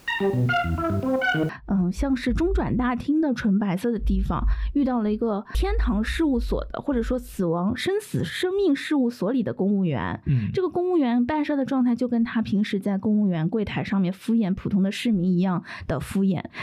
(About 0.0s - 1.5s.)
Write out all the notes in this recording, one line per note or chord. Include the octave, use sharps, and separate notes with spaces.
A#5
G3
B2
F5
E2
E4
G2
C4
F#5
D#3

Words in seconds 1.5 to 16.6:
嗯，像是中转大厅的纯白色的地方，遇到了一个天堂事务所的，或者说死亡生死生命事务所里的公务员。嗯，这个公务员办事的状态就跟他平时在公务员柜台上面敷衍普通的市民一样的敷衍，